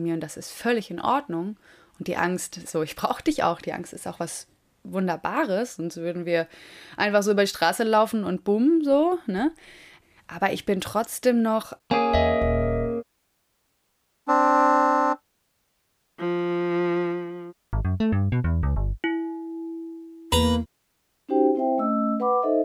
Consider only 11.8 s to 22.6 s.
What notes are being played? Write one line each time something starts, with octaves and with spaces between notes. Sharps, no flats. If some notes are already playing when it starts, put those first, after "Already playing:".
A#3 C#4 G#4 G#5
E2 D#5 E5
D#1
C4 D4
F3
G#1
F#2
A3
G2
B2
E2
C#2
G1
E4
E2 A#3 B4 A#5
C#4 D#4 F#4 G4 C5 G5
C4 E4 C5 E5 G5
A3 C#4 D#5 E6
B4 F#5 B5 D6
D#4 A4 C5 D#5 E5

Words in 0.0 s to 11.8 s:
mir und das ist völlig in Ordnung. Und die Angst, so, ich brauche dich auch. Die Angst ist auch was Wunderbares, sonst würden wir einfach so über die Straße laufen und bumm, so, ne? Aber ich bin trotzdem noch